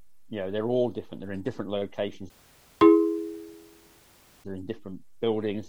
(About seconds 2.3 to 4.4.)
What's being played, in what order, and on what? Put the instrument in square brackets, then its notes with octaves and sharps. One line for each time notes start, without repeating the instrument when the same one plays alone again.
[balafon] E4 G#4 C6